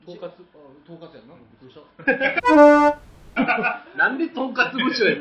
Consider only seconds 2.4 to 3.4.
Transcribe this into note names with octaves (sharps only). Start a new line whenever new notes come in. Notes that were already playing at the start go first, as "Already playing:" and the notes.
B4
D#4
D4